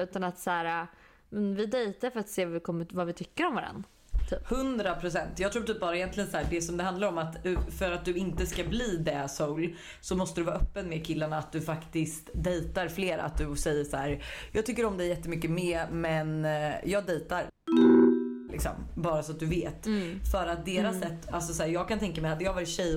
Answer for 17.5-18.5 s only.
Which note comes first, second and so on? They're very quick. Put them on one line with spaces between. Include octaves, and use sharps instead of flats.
E4 B3 G4 F#4